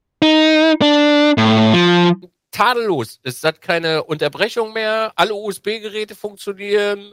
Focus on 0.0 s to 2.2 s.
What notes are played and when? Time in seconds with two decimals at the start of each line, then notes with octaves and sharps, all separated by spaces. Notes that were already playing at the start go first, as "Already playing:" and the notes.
0.22 D#4
0.82 D4
1.38 A2
1.73 F3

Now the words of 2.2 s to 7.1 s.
tadellos. Es hat keine Unterbrechung mehr. Alle USB-Geräte funktionieren.